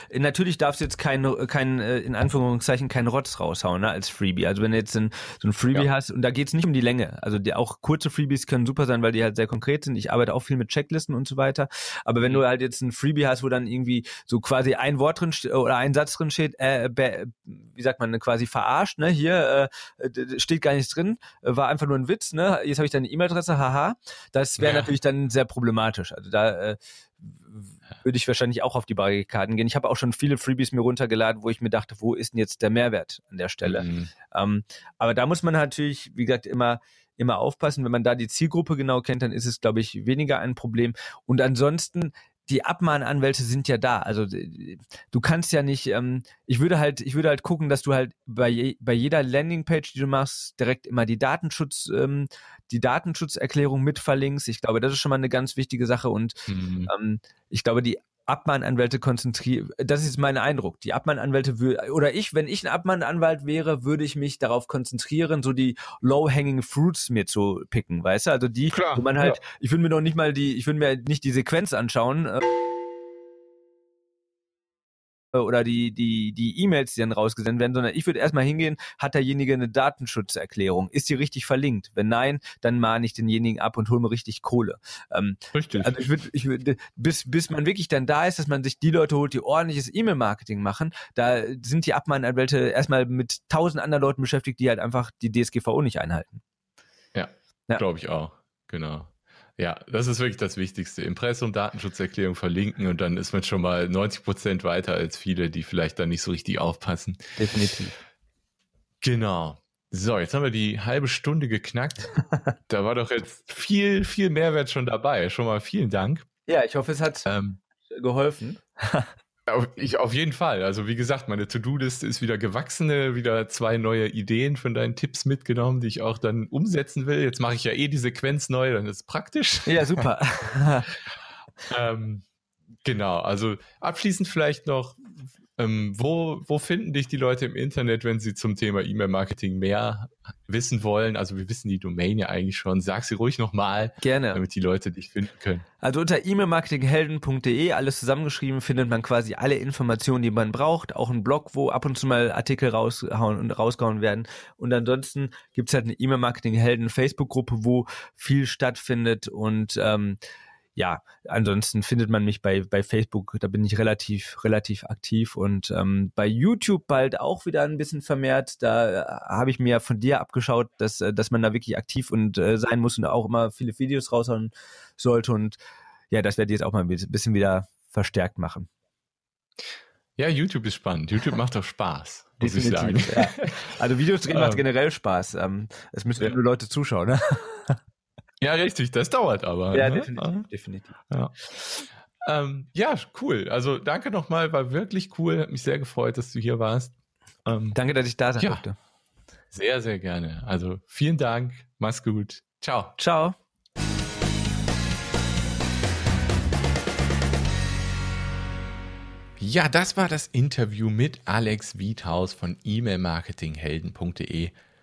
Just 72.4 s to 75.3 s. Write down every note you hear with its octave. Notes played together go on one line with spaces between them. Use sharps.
F4 B4 A5